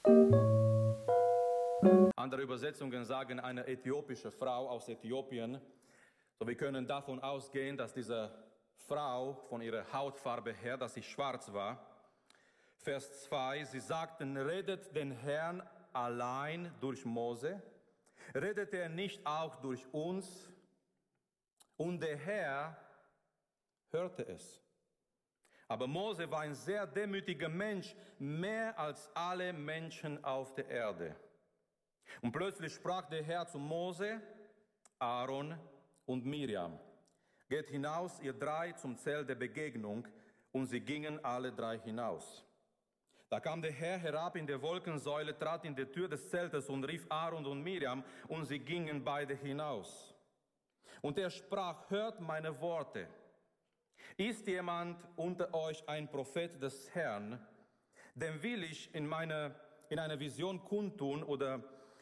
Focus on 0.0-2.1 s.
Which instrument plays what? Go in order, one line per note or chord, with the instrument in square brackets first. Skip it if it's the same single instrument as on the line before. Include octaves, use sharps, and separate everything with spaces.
[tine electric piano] A#3 G4 D#5
A2 C#5
B4 F5
G3 G#3 F#4 C#5